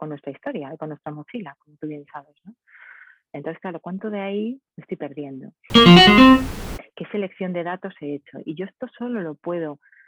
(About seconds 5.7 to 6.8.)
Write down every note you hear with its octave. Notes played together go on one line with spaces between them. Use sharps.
A#3
F3
F#4
G#3
C4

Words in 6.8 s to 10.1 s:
¿Qué selección de datos he hecho? Y yo esto solo lo puedo